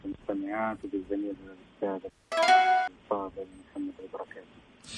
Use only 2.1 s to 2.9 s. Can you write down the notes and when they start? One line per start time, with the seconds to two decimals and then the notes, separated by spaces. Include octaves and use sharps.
2.32 E5
2.37 E4
2.43 F5
2.48 F#4